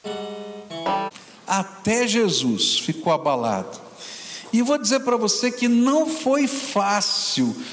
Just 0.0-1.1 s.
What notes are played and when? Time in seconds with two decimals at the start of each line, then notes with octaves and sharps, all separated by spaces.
0.04 G#2 G3 F#5
0.70 E3 C#6
0.86 G3 A4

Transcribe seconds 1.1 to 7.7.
Até Jesus ficou abalado. E vou dizer para você que não foi fácil